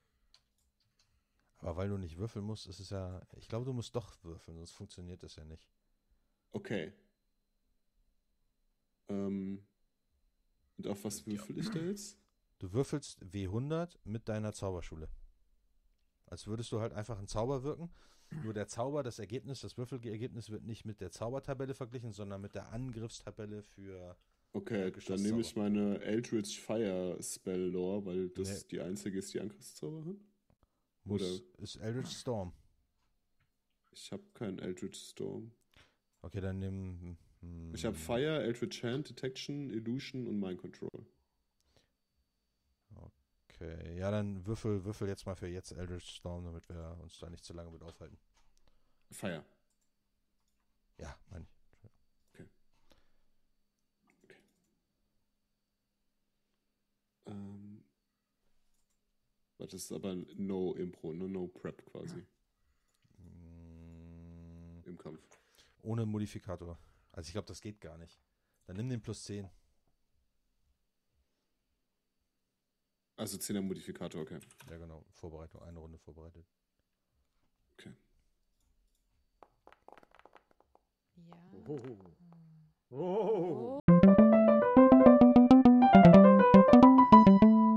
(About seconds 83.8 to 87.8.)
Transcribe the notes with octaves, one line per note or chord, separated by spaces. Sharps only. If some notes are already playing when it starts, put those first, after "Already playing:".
F3 C5
G3 D5
A3 D5
E5
D5
B4
C4 C5
C4 E5
C5
B3 D5
B3
B3
C4
B3
G5
G3 F5
F3 E5
G3 D5
C5
B4
G3 C5
D5
B3
C4 B5
B5
A3 B5
G3
A3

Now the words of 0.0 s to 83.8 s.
aber weil du nicht würfeln musst, ist es ja, ich glaube, du musst doch würfeln, sonst funktioniert das ja nicht. Okay. Ähm, und auf was würfel ich da jetzt? Du würfelst W100 mit deiner Zauberschule. Als würdest du halt einfach einen Zauber wirken. Nur der Zauber, das Ergebnis, das Würfelergebnis wird nicht mit der Zaubertabelle verglichen, sondern mit der Angriffstabelle für. Okay, dann Geschosszauber. nehme ich meine Eldritch Fire Spell Lore, weil das Nee. die einzige ist, die Angriffszauber hat. Muss, Oder- ist Eldritch Storm. Ich habe keinen Eldritch Storm. Okay, dann nimm. hm, Ich habe Fire, Eldritch Hand, Detection, Illusion und Mind Control. Okay, ja, dann würfel, würfel jetzt mal für jetzt Eldritch Storm, damit wir uns da nicht zu lange mit aufhalten. Fire. Ja, meine ich. Ähm, das ist aber No Impro, no, no Prep quasi Mm, im Kampf. Ohne Modifikator. Also ich glaube, das geht gar nicht. Dann nimm den plus 10. Also 10er Modifikator, okay. Ja, genau. Vorbereitung, eine Runde vorbereitet. okay. Ja. Oh. Oh.